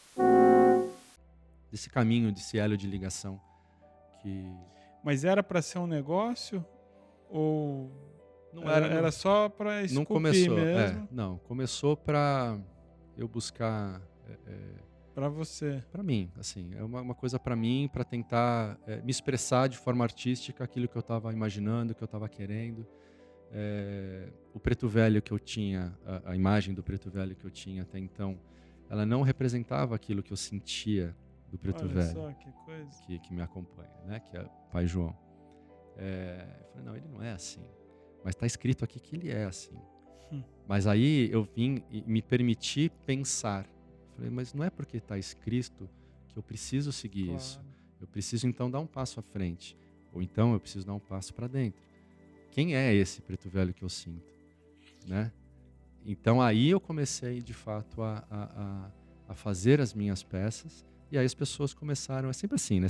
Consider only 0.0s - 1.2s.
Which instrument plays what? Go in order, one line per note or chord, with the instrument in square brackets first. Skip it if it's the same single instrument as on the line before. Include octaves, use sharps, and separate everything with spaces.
[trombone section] A#1 A3 C4 F#4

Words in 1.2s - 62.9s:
desse caminho, desse elo de ligação que Mas era para ser um negócio ou não era, era, era só para esculpir não começou, é, mesmo não começou para eu buscar é, é, para você? Para mim, assim, é uma, uma coisa para mim, para tentar é, me expressar de forma artística aquilo que eu estava imaginando, que eu estava querendo. É, o preto velho que eu tinha, a, a imagem do preto velho que eu tinha até então, ela não representava aquilo que eu sentia do preto Olha velho só que coisa. que, que me acompanha, né? Que é Pai João. É, eu falei, não, ele não é assim. Mas está escrito aqui que ele é assim. Hum. Mas aí eu vim e me permiti pensar. Falei, mas não é porque está escrito que eu preciso seguir Claro. isso. Eu preciso então dar um passo à frente. Ou então eu preciso dar um passo para dentro. Quem é esse preto velho que eu sinto? Né? Então aí eu comecei de fato a, a, a, fazer as minhas peças. E aí as pessoas começaram. É sempre assim, né?